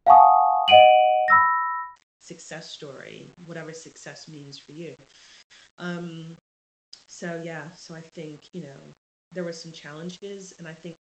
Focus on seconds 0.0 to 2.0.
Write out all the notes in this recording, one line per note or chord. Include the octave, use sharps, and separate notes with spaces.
F5 F#5 G#5 A5 C#6 D#6
D#5 F#5 D7 D#7 F#7
B5 E6 A#6